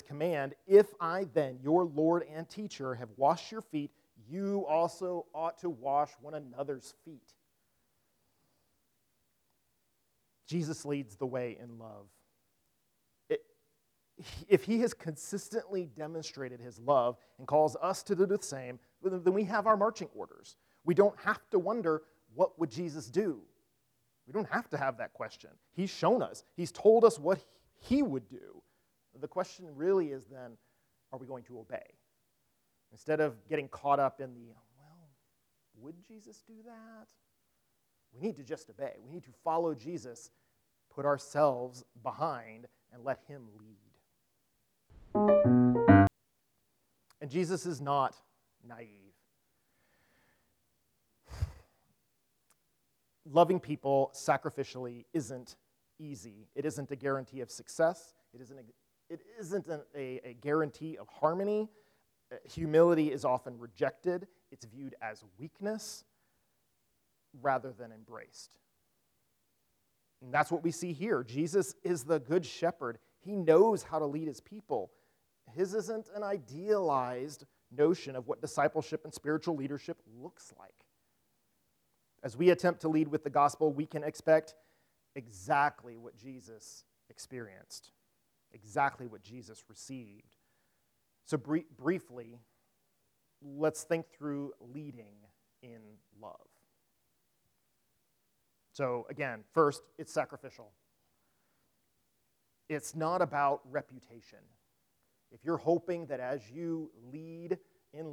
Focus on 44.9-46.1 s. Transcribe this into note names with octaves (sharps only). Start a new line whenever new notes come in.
G#3
D5
B2
A#4
G2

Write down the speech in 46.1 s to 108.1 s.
And Jesus is not naive. Loving people sacrificially isn't easy. It isn't a guarantee of success. It isn't a, it isn't a, a, guarantee of harmony. Uh, humility is often rejected, it's viewed as weakness rather than embraced. And that's what we see here. Jesus is the good shepherd. He knows how to lead his people. His isn't an idealized notion of what discipleship and spiritual leadership looks like. As we attempt to lead with the gospel, we can expect exactly what Jesus experienced, exactly what Jesus received. So, briefly, let's think through leading in love. So, again, first, it's sacrificial. It's not about reputation. If you're hoping that as you lead in